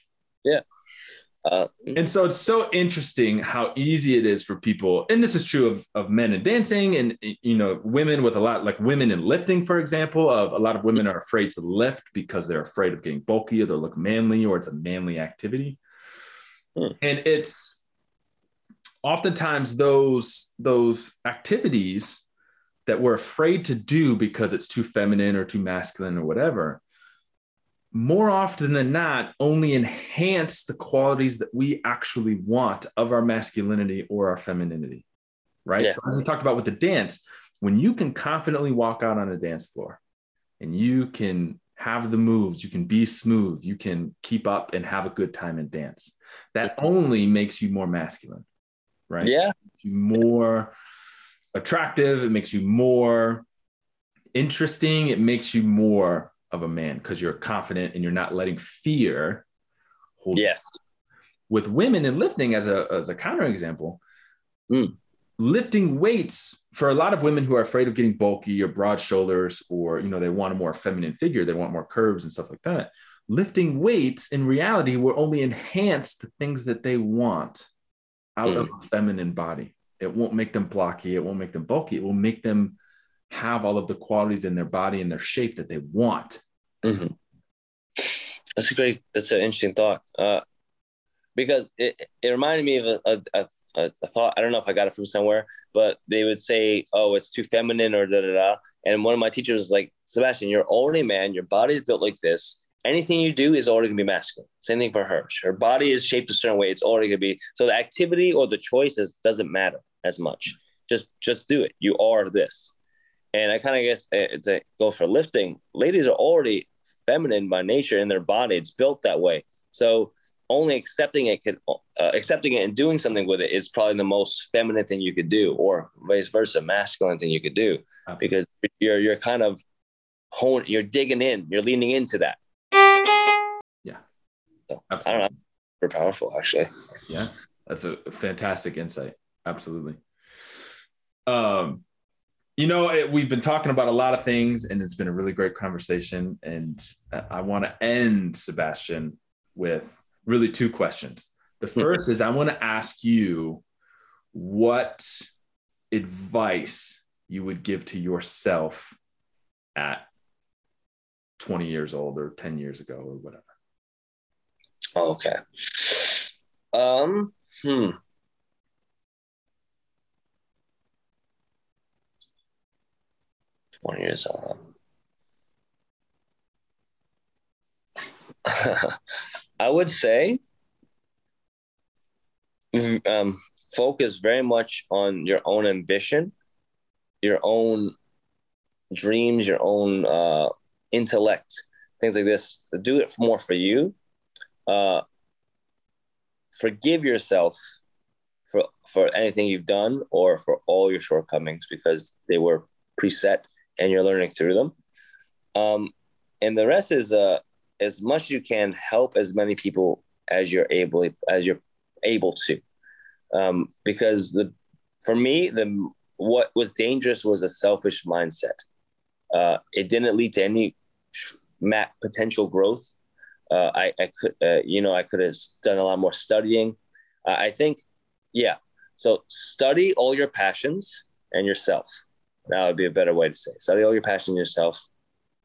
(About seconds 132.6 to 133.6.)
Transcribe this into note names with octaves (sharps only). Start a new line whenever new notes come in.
G4
G#4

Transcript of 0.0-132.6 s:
yeah uh, and so it's so interesting how easy it is for people, and this is true of, of men in dancing and you know women with a lot like women in lifting, for example. Of a lot of women are afraid to lift because they're afraid of getting bulky or they look manly or it's a manly activity. Hmm. And it's oftentimes those those activities that we're afraid to do because it's too feminine or too masculine or whatever more often than not only enhance the qualities that we actually want of our masculinity or our femininity right yeah. so as we talked about with the dance when you can confidently walk out on a dance floor and you can have the moves you can be smooth you can keep up and have a good time and dance that only makes you more masculine, right? Yeah. more attractive. It makes you more interesting. It makes you more of a man because you're confident and you're not letting fear hold. Yes. You. With women in lifting, as a as a counter example, mm. Lifting weights for a lot of women who are afraid of getting bulky or broad shoulders, or you know they want a more feminine figure, they want more curves and stuff like that lifting weights in reality will only enhance the things that they want out mm. of a feminine body. It won't make them blocky. It won't make them bulky. It will make them have all of the qualities in their body and their shape that they want. Mm-hmm. That's a great. That's an interesting thought. Uh, because it, it reminded me of a, a, a, a, thought. I don't know if I got it from somewhere, but they would say, "Oh, it's too feminine," or da da da. And one of my teachers was like, "Sebastian, you're already a man. Your body's built like this. Anything you do is already gonna be masculine. Same thing for her. Her body is shaped a certain way. It's already gonna be. So the activity or the choices doesn't matter as much. Just just do it. You are this." And I kind of guess eh, it's a go for lifting. Ladies are already feminine by nature in their body. It's built that way. So only accepting it could uh, accepting it and doing something with it is probably the most feminine thing you could do, or vice versa, masculine thing you could do, Absolutely. because you're you're kind of hone, you're digging in, you're leaning into that.